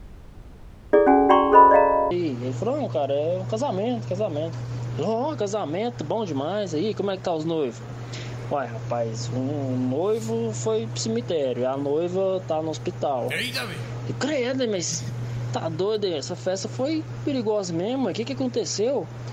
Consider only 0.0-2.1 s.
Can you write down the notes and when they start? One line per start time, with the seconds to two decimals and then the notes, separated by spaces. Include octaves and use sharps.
0.93 E4 G#4 A4 D5
1.06 C#4 F#4 G#5
1.29 F#4 D5 G5 A#5 C6 C#6
1.51 G#4 A4 C5 D#5 B5
1.71 D5 D#5 F5 A#5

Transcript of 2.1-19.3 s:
aí? Ele falou: não, cara, é um casamento, casamento. Ó, casamento, bom demais. Aí, como é que tá os noivos? Uai, rapaz, um noivo foi pro cemitério, a noiva tá no hospital. Eita, velho. Credo, mas tá doido, hein? essa festa foi perigosa mesmo. O que que aconteceu?